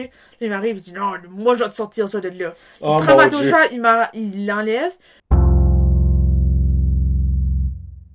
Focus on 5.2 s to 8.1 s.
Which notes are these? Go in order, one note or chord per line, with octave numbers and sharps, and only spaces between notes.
C2 F2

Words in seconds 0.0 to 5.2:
Là, il m'arrive, il dit, non, moi, je vais te sortir ça de là. Oh, Il prend ma il m'a- il l'enlève,